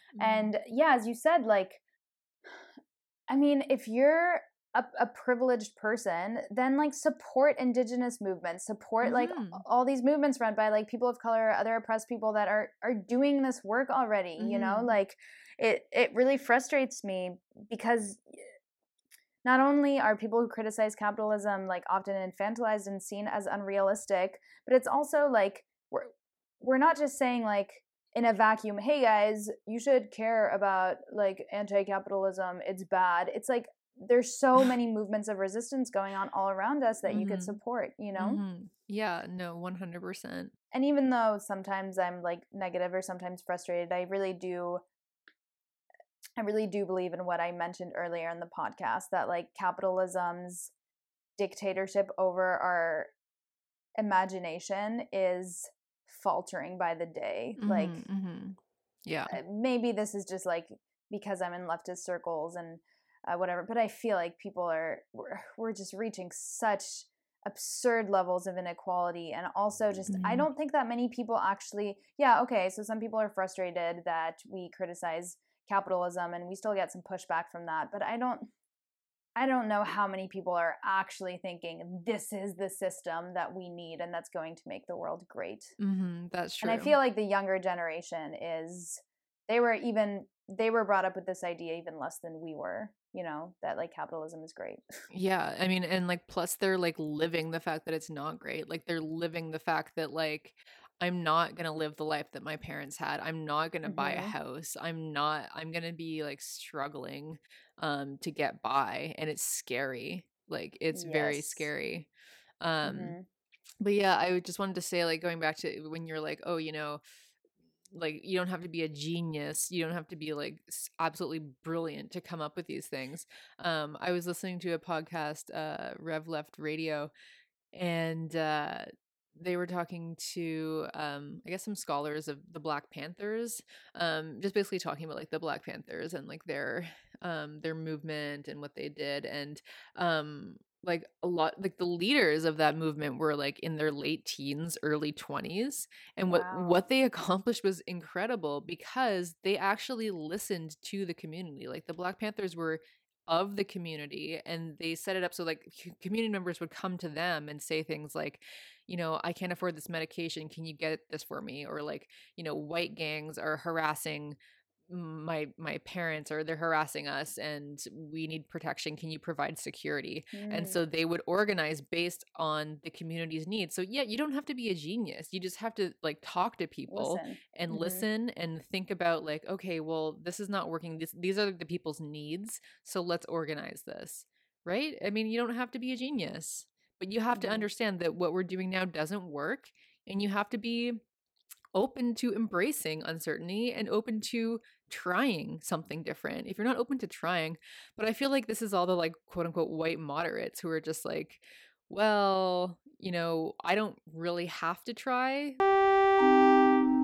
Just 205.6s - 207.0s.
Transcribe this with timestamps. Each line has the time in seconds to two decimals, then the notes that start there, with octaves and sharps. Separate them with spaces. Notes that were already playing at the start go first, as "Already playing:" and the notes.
Already playing: G4
206.19 C4 D#4